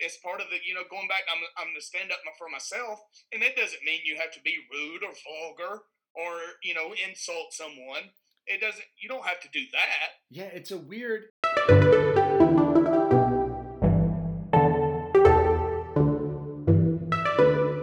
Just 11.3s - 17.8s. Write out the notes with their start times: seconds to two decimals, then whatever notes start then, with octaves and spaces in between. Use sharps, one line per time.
11.44 E5
11.57 D5
11.69 G1 G2 D3 B4
11.82 B4
11.92 A4
12.16 G4
12.40 E2 D3 E4
12.58 D4
12.75 E4
12.86 E4
12.93 G4
13.11 B1 B2 G4
13.82 G1 G2 E3
14.53 E2 D3 A4
15.15 G4
15.25 E2 B2 A4
15.96 D2 D3
16.67 G1 G2 E3
17.12 E5
17.25 D5
17.38 D2 D3 B4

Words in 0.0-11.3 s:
It's part of the you know going back. I'm I'm going to stand up for myself, and it doesn't mean you have to be rude or vulgar or you know insult someone. It doesn't. You don't have to do that. Yeah, it's a weird.